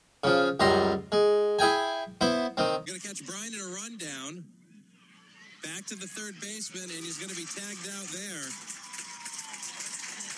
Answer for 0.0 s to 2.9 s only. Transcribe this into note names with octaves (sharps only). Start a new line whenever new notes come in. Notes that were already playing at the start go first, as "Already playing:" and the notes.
C#3 F3
C#2 F#2 G3 A#5 C6
G#3
E4 G#4 G5 G#5
B3 E4 C5
D#3 C4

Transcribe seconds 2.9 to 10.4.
going to catch Bryant in a rundown. Back to the third baseman, and he's going to be tagged out there.